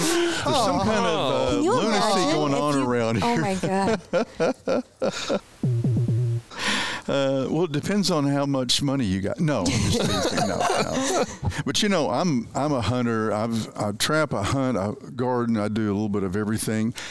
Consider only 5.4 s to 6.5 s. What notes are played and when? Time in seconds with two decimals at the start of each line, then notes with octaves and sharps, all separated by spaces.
5.63 B2
5.72 A#2
5.84 B2
5.92 A2
5.97 A#2
6.08 A2
6.18 B2
6.25 A#2